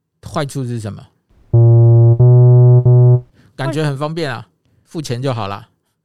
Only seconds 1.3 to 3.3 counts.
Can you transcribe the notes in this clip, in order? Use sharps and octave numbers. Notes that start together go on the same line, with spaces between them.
A#2
B2
B2